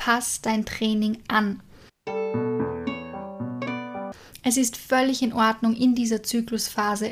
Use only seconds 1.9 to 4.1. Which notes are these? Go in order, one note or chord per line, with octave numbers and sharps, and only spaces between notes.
G3 A4
B2
E2
E2 C#5
G3
B2
C#5
B3 D5
G3